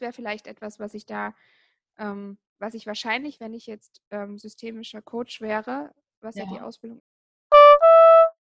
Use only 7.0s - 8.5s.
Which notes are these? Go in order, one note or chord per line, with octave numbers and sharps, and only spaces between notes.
D5
E5